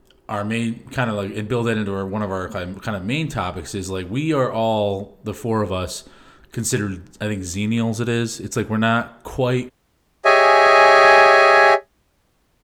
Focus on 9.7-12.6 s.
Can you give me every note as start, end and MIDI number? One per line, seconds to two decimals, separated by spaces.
10.25 11.74 67
10.25 11.74 68
10.25 11.74 73
10.25 11.74 75
10.25 11.74 76
10.25 11.74 80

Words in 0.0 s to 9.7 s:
our main kind of like and build that into our, one of our kind of, main topics is like we are all the four of us considered I think xennials. It is. It's like we're not quite.